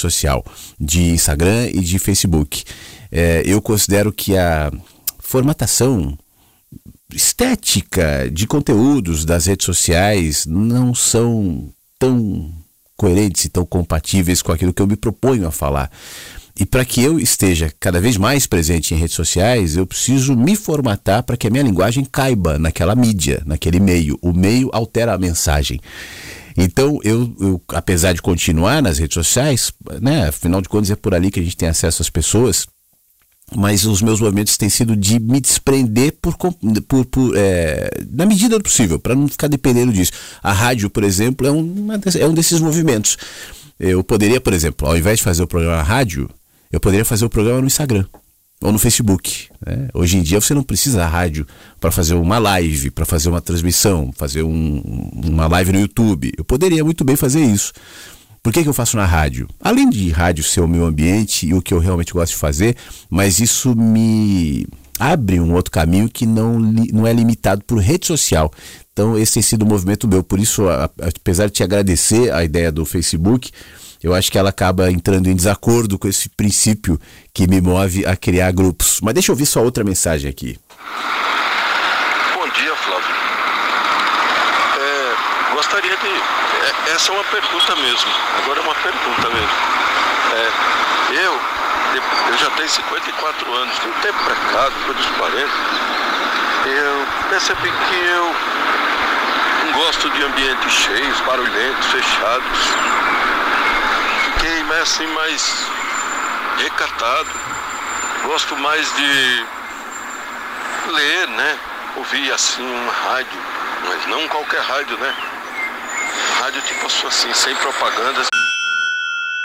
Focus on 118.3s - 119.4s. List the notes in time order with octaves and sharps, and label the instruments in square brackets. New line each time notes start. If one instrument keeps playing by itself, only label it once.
[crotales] F6 F#6 E7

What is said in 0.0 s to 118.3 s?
social, de Instagram e de Facebook. É, eu considero que a formatação estética de conteúdos das redes sociais não são tão coerentes e tão compatíveis com aquilo que eu me proponho a falar. E para que eu esteja cada vez mais presente em redes sociais, eu preciso me formatar para que a minha linguagem caiba naquela mídia, naquele meio. O meio altera a mensagem. Então, eu, eu, apesar de continuar nas redes sociais, né, afinal de contas é por ali que a gente tem acesso às pessoas, mas os meus movimentos têm sido de me desprender por, por, por é, na medida do possível, para não ficar dependendo disso. A rádio, por exemplo, é um, é um desses movimentos. Eu poderia, por exemplo, ao invés de fazer o programa rádio, eu poderia fazer o programa no Instagram ou no Facebook. Né? Hoje em dia você não precisa da rádio para fazer uma live, para fazer uma transmissão, fazer um, uma live no YouTube. Eu poderia muito bem fazer isso. Por que, que eu faço na rádio? Além de rádio ser o meu ambiente e o que eu realmente gosto de fazer, mas isso me abre um outro caminho que não, não é limitado por rede social. Então, esse tem sido o movimento meu. Por isso, apesar de te agradecer a ideia do Facebook, eu acho que ela acaba entrando em desacordo com esse princípio que me move a criar grupos. Mas deixa eu ouvir só outra mensagem aqui. Bom dia, Flávio. É, gostaria de. É, essa é uma pergunta mesmo. Agora é uma pergunta mesmo. É, eu, eu já tenho 54 anos, de um tempo para cá, depois dos 40, eu percebi que eu não gosto de ambientes cheios, barulhentos, fechados fiquei assim mais recatado. Gosto mais de ler, né? Ouvir assim uma rádio, mas não qualquer rádio, né? Rádio tipo assim, sem propagandas